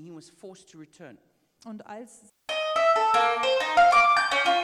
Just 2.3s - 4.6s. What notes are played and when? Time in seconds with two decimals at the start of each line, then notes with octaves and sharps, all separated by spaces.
2.49 D#5
2.76 E5
2.96 A4
3.14 A#3
3.43 C5
3.60 D#4
3.77 F5
3.92 D6
4.17 G6
4.31 C#4
4.46 F4